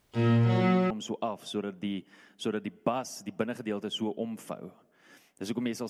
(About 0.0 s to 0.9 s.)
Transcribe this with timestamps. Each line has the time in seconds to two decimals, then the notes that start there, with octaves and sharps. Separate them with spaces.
0.14 A#2
0.48 F#3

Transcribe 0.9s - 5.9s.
hom so af sodat die sodat die bas, die binnegedeelte so omvou. Dis hoekom jy sal